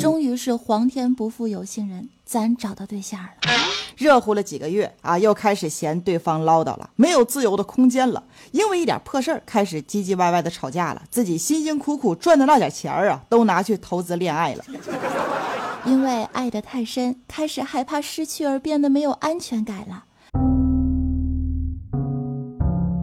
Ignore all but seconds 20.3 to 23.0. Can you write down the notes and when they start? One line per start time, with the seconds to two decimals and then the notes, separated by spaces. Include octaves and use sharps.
20.34 D#1 G2 C#3 C4
21.93 C#3 B3
22.60 D2 G2 C#3 F3